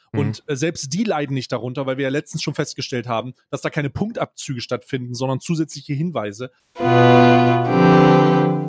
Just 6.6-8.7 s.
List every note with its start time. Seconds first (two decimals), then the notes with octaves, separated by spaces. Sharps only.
6.80 B2 B3 F4 B4
7.67 D3 F3 C4 G4 B4